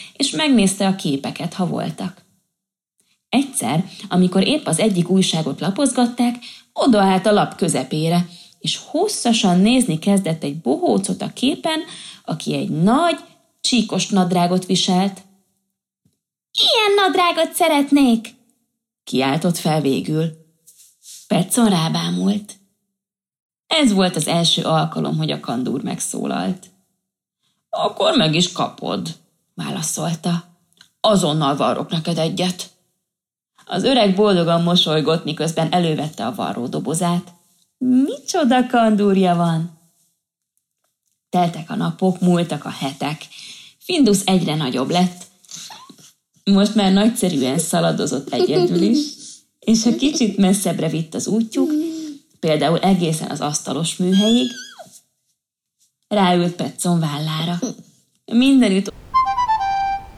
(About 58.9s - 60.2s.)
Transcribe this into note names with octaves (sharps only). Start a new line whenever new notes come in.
C6
G5
B5
A5
G5